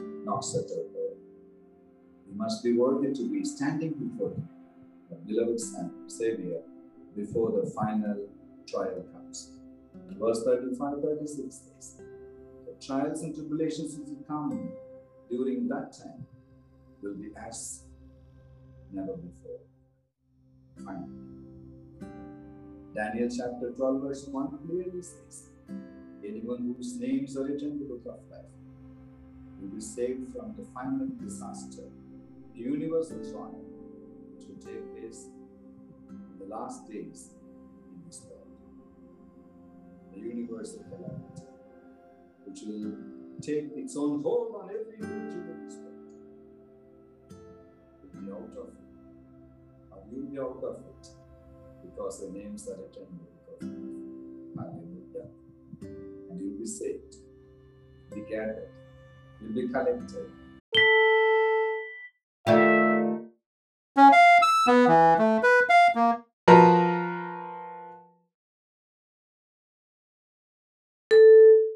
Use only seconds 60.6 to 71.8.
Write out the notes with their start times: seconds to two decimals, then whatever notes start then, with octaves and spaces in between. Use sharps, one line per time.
60.75 A4 B6 G7
62.47 D#3 A3 F4 G4 D5 E5 F5
63.96 C#4
64.12 F5
64.42 E6
64.67 B3
64.88 E3
65.18 A3
65.43 B4
65.69 F5
65.95 A#3
66.48 F3 F#4 A#4 B4
71.11 A4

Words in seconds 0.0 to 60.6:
knocks at our door. We must be worthy to be standing before Him, the beloved Son, Savior, before the final trial comes. Verse 35 36 says, The trials and tribulations which will come during that time will be as never before. Finally, Daniel chapter 12, verse 1 clearly says, Anyone whose names are written in the book of life will be saved from the final disaster, the universal trial, which will take place in the last days in this world the universal calamity, which will take its own hold on every individual in this world. You'll be out of it. Or you'll be out of it because the names are written be saved, be gathered, you'll be collected,